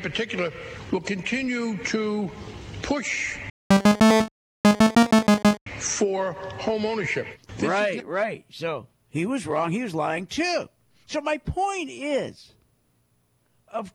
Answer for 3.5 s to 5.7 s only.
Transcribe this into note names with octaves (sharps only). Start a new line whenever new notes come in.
G3
G#3
A3
G#3
A3
A#3
A3
G#3
G#3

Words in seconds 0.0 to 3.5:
particular will continue to push